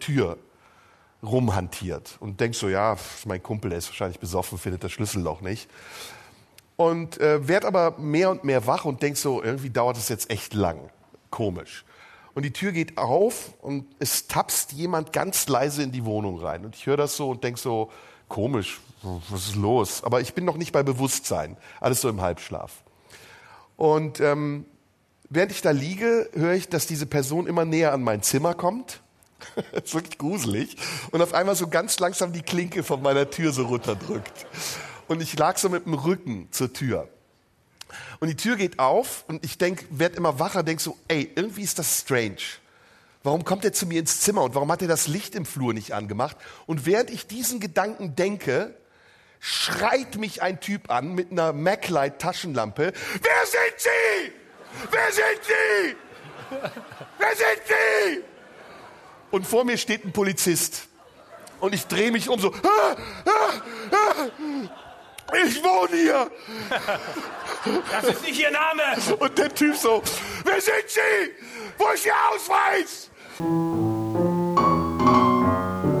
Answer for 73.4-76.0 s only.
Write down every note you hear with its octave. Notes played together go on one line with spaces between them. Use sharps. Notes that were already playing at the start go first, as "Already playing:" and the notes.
Already playing: E3
A2
F3
E2 C#6
B2 F#3 C6
C#6
C6
F#2
D3 F#3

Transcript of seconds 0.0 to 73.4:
Tür rumhantiert und denk so, ja, mein Kumpel, der ist wahrscheinlich besoffen, findet das Schlüsselloch nicht. Und äh, werd aber mehr und mehr wach und denk so, irgendwie dauert es jetzt echt lang. Komisch. Und die Tür geht auf und es tapst jemand ganz leise in die Wohnung rein. Und ich höre das so und denk so, komisch, was ist los? Aber ich bin noch nicht bei Bewusstsein, alles so im Halbschlaf. Und ähm, während ich da liege, höre ich, dass diese Person immer näher an mein Zimmer kommt das ist wirklich gruselig. Und auf einmal so ganz langsam die Klinke von meiner Tür so runterdrückt. Und ich lag so mit dem Rücken zur Tür. Und die Tür geht auf und ich denk, werd immer wacher, denk so, ey, irgendwie ist das strange. Warum kommt er zu mir ins Zimmer und warum hat er das Licht im Flur nicht angemacht? Und während ich diesen Gedanken denke, schreit mich ein Typ an mit einer MacLight Taschenlampe. Wer sind Sie? Wer sind Sie? Wer sind Sie? und vor mir steht ein Polizist. Und ich drehe mich um so. Ah, ah, ah, ich wohne hier. Das ist nicht Ihr Name. Und der Typ so, wer sind Sie? Wo ist Ihr Ausweis?